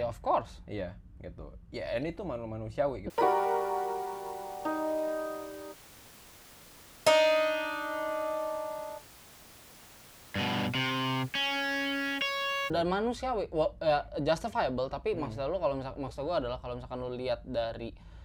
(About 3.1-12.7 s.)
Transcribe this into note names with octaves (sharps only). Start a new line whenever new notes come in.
G3 F#4 A#4 B5
D#4
D4 D#4
G2 B2
C3
C#4
C#5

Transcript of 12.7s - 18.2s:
dan manusiawi wa- ya, justifiable tapi Hmm. maksud lu kalau misal maksud gua adalah kalau misalkan lu lihat dari